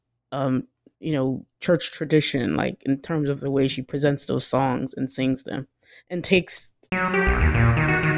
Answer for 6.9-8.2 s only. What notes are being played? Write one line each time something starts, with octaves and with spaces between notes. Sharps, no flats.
F#3
G4
B1
D#2
A#2
D#3
F#4
D#3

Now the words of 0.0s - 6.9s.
um, you know, church tradition, like in terms of the way she presents those songs and sings them, and takes